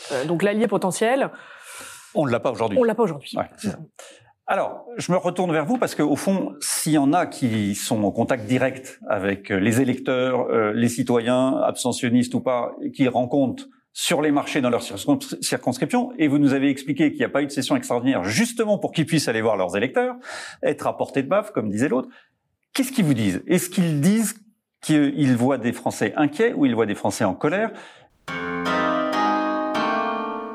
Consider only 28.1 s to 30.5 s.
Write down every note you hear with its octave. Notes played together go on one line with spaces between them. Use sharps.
F2 C#5
C4 D#4 F4 B4 D5 E5
G#3 D#4 F#4 G#4
A3 A#3 D4 G5 C6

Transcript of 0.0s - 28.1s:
Euh, donc l'allié potentiel, On ne l'a pas aujourd'hui. on l'a pas aujourd'hui. Ouais. Alors, je me retourne vers vous parce qu'au fond, s'il y en a qui sont en contact direct avec euh, les électeurs, euh, les citoyens, abstentionnistes ou pas, qui rencontrent sur les marchés dans leur circons- circonscription, et vous nous avez expliqué qu'il n'y a pas eu de session extraordinaire justement pour qu'ils puissent aller voir leurs électeurs, être à portée de baffe, comme disait l'autre, qu'est-ce qu'ils vous disent? Est-ce qu'ils disent qu'ils voient des Français inquiets ou ils voient des Français en colère?